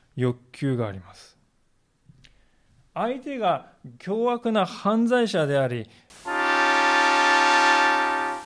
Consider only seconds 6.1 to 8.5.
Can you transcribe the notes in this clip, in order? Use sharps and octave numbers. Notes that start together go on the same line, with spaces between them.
C#4 D#4 F4 G4 A5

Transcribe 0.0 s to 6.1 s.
欲求があります。相手が凶悪な犯罪者であり、